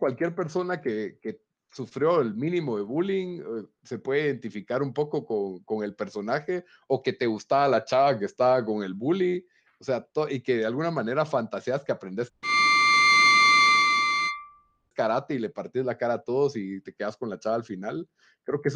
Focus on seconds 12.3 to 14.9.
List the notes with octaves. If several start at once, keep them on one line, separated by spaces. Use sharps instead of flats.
D6 C7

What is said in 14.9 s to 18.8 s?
karate y le partís la cara a todos y te quedas con la chava al final. Creo que es